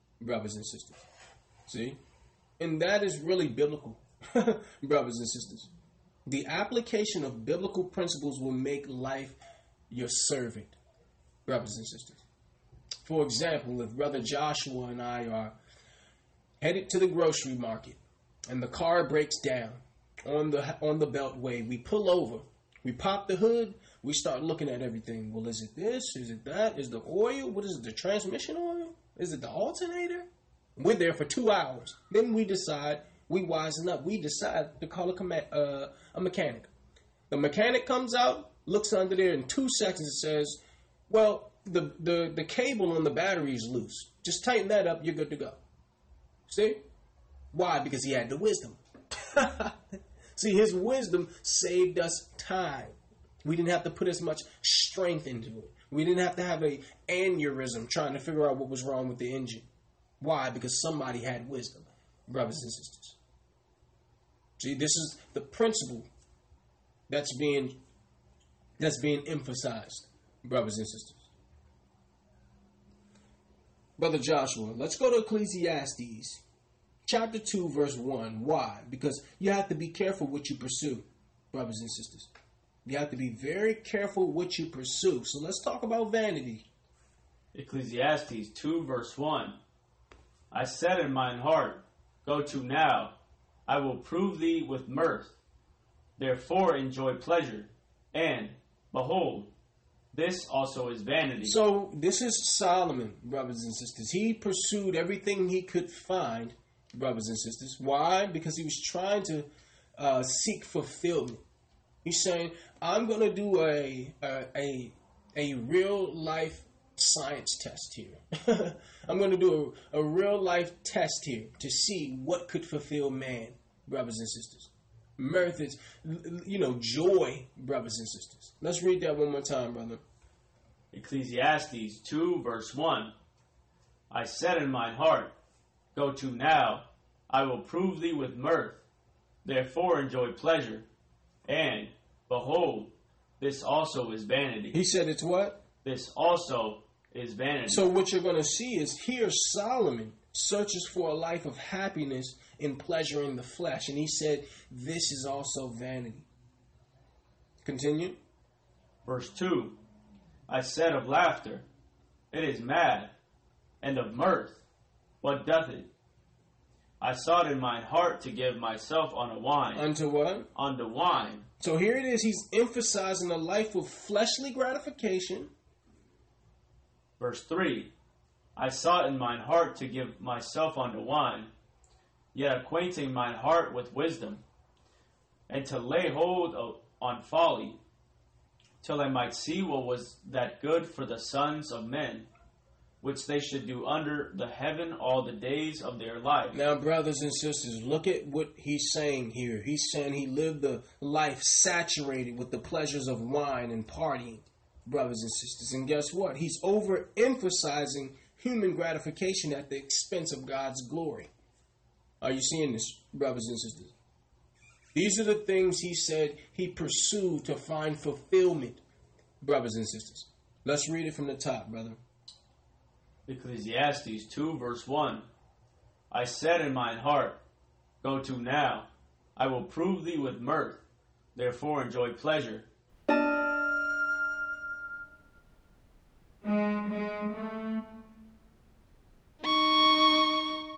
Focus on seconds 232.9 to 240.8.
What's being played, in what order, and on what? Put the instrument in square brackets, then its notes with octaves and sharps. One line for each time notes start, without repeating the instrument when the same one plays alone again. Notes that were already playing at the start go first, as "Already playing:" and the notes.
[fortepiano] D4 [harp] D#5 A5 [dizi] F6
[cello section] G#3
G#3
A3
[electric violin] D#4 C#6